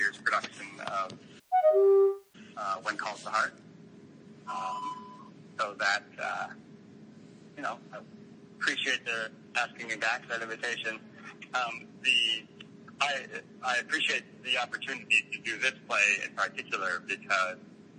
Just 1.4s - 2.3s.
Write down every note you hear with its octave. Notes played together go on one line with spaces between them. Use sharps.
F#5
D#5
G4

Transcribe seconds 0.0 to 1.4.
year's production of